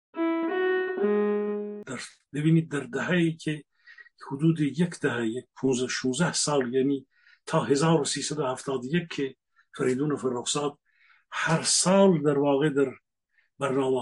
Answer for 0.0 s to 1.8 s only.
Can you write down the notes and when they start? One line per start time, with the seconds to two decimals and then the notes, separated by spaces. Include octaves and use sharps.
0.16 E4
0.49 F#4
1.00 G#3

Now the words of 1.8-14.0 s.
در ببینید در دههی که حدود یک دهه یک 15 16 سال یعنی تا 1371 که فریدون فرخزاد هر سال در واقع در برنامه